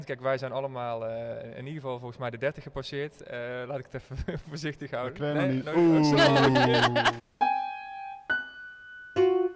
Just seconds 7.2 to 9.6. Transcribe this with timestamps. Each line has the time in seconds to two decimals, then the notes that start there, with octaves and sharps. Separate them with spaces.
7.41 G5 G#5
8.30 F#6
9.16 F4 F#4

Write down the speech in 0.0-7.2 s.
Kijk, wij zijn allemaal eh, in ieder geval volgens mij de 30 gepasseerd. Eh, laat ik het even voorzichtig Ik houden. hem niet. nee, Oeh.